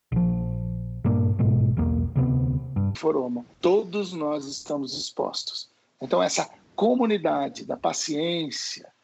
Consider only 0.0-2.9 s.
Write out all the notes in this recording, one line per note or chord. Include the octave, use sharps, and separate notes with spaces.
A#1 F3
G2 A#2 A#3 D4
A1 G#2 B2 G#3
B1 E2 A#3
D2 C3 G3 B3
G2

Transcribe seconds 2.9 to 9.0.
for homo. Todos nós estamos expostos. Então, essa comunidade da paciência,